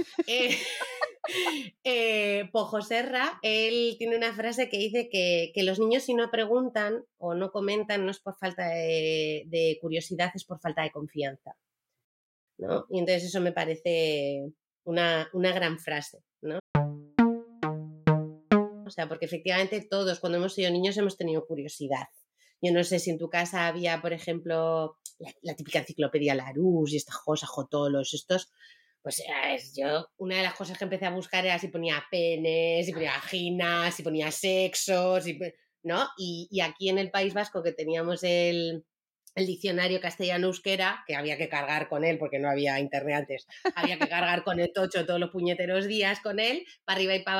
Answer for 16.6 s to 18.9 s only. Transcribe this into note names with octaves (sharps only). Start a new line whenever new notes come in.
D3
A#3
D#3
D#3
G#3